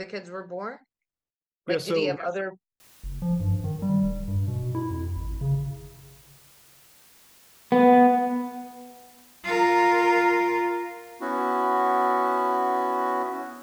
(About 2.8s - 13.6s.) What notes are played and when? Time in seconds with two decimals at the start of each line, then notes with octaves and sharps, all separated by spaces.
3.04 F#1
3.22 F3
3.40 G2
3.64 D#3
3.82 G3
4.03 D1
4.28 G2
4.48 B2
4.75 E4
4.91 F2
5.16 G#1
5.41 C#3
7.72 B3
9.44 F4 A#4
11.21 B3 C#4 E4 F#4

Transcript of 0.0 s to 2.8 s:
kids were born? Like, yeah, did he have other